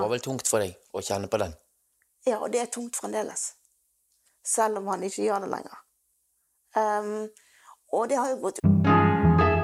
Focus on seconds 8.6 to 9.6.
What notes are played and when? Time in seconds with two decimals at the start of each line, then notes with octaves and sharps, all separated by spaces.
8.64 G2 E3 G3
8.84 F3 G#3 C#4
9.23 E2 E3
9.38 F2 G#4 A4 E5